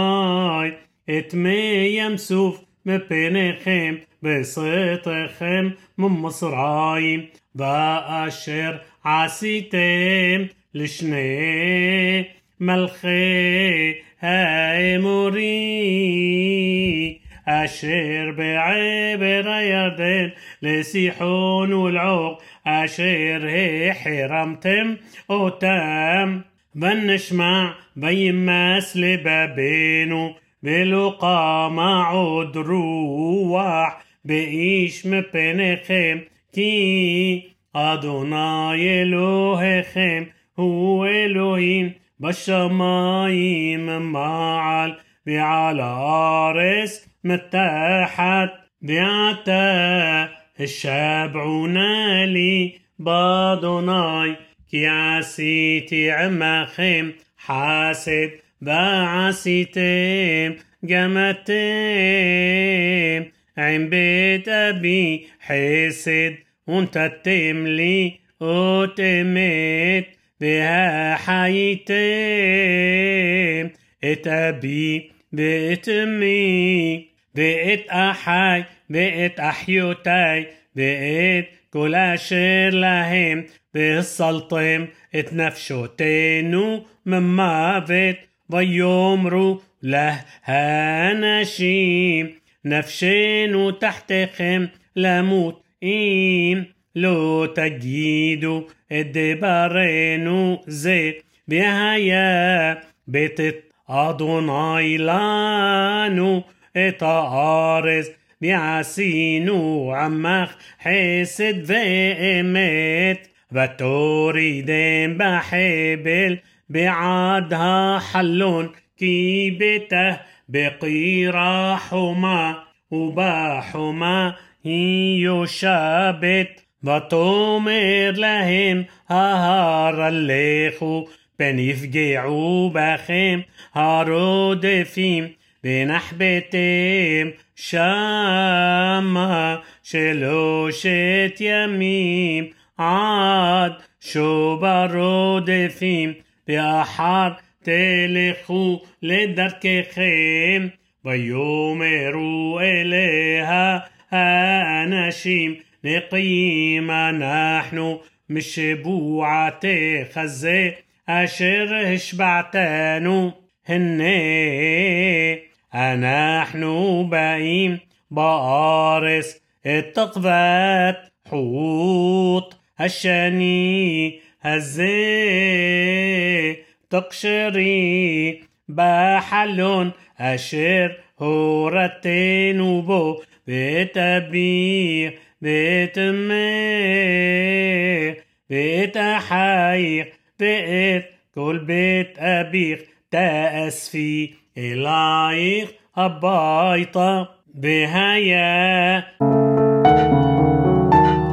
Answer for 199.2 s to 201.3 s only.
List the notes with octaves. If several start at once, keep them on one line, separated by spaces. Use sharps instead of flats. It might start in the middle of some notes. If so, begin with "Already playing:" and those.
Already playing: C#3 A3
A3
A3
D#2 F#5
C#3
D#2
F#3
D#2 A5